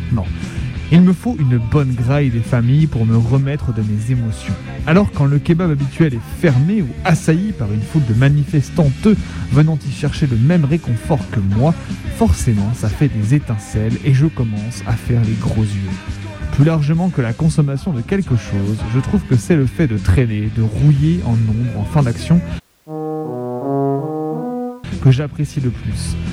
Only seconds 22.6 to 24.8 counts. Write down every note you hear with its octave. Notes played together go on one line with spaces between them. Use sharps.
D#3
B2
C#3
D#3
B3